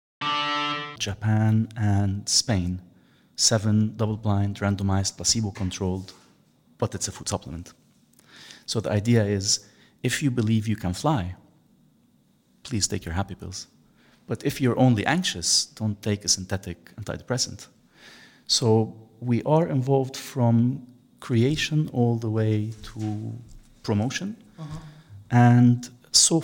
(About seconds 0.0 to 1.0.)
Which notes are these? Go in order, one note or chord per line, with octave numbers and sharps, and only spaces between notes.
D3 D4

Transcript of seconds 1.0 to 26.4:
Japan, and Spain. Seven double blind, randomized, placebo controlled, but it's a food supplement. So the idea is if you believe you can fly, please take your happy pills. But if you're only anxious, don't take a synthetic antidepressant. So we are involved from creation all the way to promotion. Uh-huh. And so